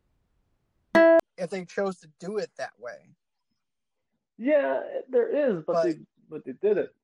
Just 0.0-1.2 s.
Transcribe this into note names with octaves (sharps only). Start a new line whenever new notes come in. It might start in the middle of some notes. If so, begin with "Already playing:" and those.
E4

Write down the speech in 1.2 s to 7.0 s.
If they chose to do it that way. Yeah, there is, but, But- they but they did it.